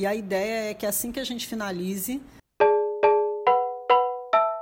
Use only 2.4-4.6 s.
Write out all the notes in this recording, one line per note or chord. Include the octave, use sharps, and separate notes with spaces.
G#4 D5 A5
G#4 D5 A5
B4 F#5 B5
B4 F#5 B5
E5 A5 E6